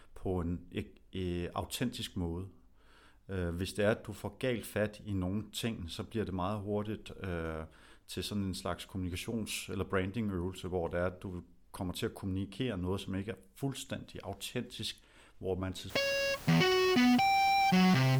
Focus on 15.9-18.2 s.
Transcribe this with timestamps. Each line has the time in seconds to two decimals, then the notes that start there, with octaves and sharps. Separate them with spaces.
15.96 C#5
16.48 E2
16.60 F#4
16.97 B3
17.19 G5
17.73 F#3
17.94 C3